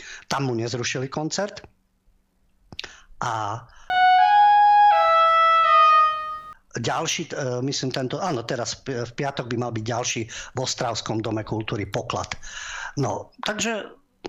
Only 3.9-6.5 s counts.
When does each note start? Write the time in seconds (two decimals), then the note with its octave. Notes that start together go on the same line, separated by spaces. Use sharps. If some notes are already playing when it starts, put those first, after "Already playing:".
Already playing: F#5
4.18 G#5
4.91 E5
5.64 D#5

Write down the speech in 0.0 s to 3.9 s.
tam mu nezrušili koncert a